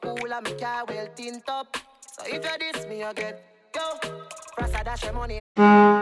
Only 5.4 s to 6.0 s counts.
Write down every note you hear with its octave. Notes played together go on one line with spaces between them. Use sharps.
G#3